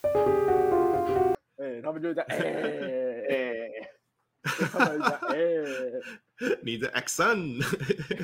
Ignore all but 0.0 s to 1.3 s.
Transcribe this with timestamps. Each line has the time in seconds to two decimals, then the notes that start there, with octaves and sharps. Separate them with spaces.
0.04 D5
0.15 G#4
0.26 G4
0.48 F#4
0.71 F4
0.94 F4
1.09 G4
1.16 F#4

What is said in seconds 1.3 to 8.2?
哎、他们就在哎、哎、他们就在哎、你的 accent，